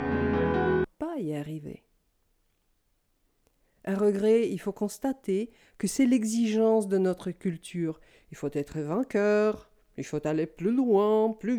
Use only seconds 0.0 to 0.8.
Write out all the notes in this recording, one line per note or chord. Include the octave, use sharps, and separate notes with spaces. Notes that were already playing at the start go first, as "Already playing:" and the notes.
Already playing: E2 C#3
G#3
E3
F#4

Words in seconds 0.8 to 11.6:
pas y arriver. À regret, il faut constater que c'est l'exigence de notre culture. Il faut être vainqueur, il faut aller plus loin, plus